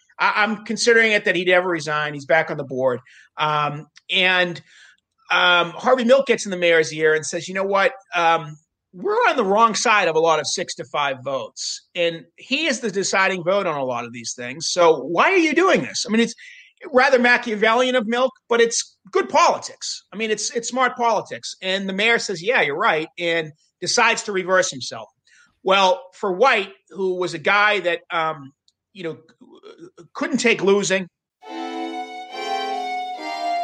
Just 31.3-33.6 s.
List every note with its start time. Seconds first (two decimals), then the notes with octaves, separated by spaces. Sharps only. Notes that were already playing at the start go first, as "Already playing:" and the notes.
31.46 C4 E4 A4 F#5
32.31 A3 C4 F4 G#4 G5
32.74 F#5
33.16 B3 D#4 G4 F5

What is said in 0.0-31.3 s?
I, am considering it that he'd ever resign. He's back on the board." Um, and um, Harvey Milk gets in the mayor's ear and says, "You know what? Um, we're on the wrong side of a lot of six to five votes, and he is the deciding vote on a lot of these things. So why are you doing this? I mean, it's rather Machiavellian of Milk, but it's good politics. I mean, it's it's smart politics." And the mayor says, "Yeah, you're right," and decides to reverse himself. Well, for White, who was a guy that um, you know couldn't take losing